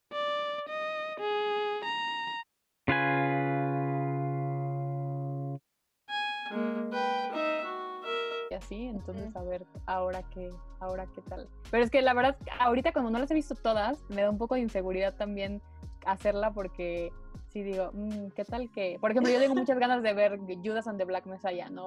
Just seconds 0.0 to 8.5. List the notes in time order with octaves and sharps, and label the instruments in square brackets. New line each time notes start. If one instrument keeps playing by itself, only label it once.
[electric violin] D5
D#5
G#4
A#5
[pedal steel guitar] C#3 F4 B4 G#5
[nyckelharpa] G#5
G#3 A#3
B4 G5
D#4 E5
F#4
A#4 E5